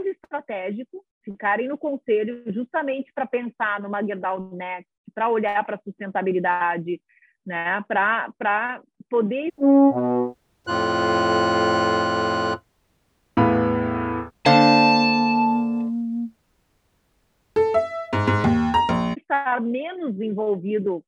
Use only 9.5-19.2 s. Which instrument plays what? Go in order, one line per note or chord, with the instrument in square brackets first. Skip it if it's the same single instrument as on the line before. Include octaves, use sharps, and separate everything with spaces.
[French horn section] C#4
B2
[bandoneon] F2 A2 F4 F#6
[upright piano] E2 A2 B3 F5 B5
[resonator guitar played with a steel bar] D3 C5 F5 [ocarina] A#3 [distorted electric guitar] A5
[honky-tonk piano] A4
E5
G#2
G#2
D#2
A#5
A#1